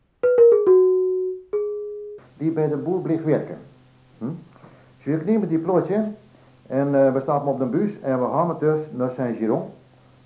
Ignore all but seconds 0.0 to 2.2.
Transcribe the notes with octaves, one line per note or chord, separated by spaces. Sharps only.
B4
A#4
G#4
F#4
G#4